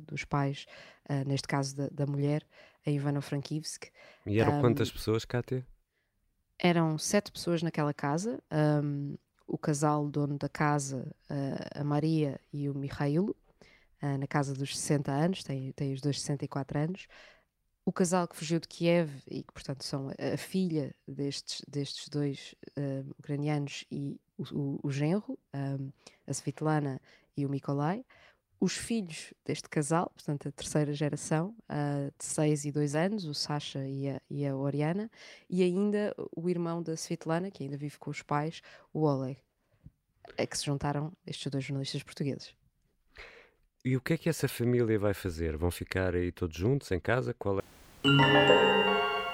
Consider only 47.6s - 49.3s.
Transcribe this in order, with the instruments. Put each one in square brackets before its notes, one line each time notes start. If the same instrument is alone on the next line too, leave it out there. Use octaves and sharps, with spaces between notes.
[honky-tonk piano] C#3 [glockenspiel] F6 F7 F#7
[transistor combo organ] C4 D4 G#4 [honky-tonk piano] A#5 C6 A6 [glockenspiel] B6
[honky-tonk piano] D5 G5 G#6
[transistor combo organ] G3 A4 A#5 [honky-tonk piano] G#4 C5 [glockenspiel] F7
[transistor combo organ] F5 C#6